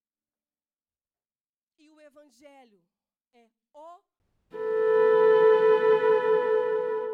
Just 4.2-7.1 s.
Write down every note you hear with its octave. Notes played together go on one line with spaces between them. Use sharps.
A4 B4